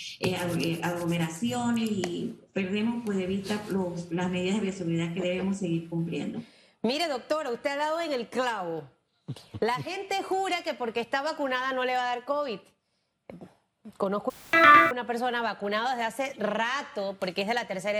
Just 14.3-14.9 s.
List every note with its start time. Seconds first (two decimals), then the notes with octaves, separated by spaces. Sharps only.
14.53 E4 E6
14.64 D4 D6
14.74 E4